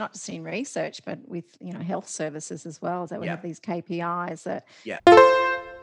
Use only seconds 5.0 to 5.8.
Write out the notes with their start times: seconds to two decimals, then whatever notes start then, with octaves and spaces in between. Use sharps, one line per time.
5.07 F4
5.12 A4
5.17 C5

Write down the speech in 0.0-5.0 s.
not just in research, but with, you know, health services as well, is that we yeah. have these KPIs that, yeah.